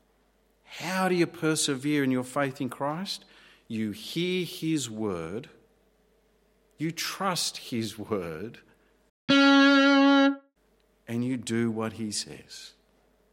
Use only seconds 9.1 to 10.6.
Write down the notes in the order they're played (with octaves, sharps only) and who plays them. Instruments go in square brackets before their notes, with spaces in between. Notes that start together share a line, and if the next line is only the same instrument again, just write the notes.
[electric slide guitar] C#4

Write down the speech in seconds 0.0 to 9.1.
how do you persevere in your faith in Christ? You hear His word, you trust His word,